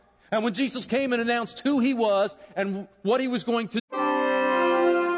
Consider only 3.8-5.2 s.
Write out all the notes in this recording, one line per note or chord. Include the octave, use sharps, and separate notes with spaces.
G3 C4 D4 G4 C5
F4
F4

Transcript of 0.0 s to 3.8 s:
And when Jesus came and announced who He was and what He was going to